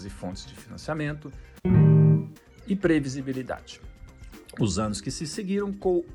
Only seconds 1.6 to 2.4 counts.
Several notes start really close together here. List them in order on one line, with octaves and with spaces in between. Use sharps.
F#3 A2 D#3 G3